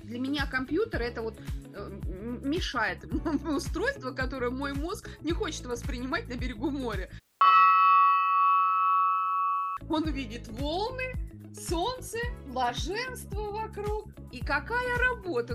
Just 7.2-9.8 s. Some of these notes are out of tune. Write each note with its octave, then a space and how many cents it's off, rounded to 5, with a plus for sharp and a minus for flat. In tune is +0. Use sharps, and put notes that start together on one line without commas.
C#6 +25 E6 -15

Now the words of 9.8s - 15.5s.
Он увидит волны, солнце, блаженство вокруг, И какая работа?